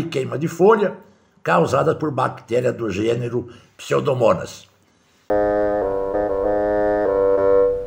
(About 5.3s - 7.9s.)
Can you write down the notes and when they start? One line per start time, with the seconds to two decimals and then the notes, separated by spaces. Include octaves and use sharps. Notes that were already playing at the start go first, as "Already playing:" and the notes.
Already playing: G#2
5.82 G2
6.14 G#2
6.29 G2
6.45 G#2
7.06 G2
7.37 G2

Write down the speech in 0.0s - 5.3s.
queima de folha, causada por bactérias do gênero Pseudomonas.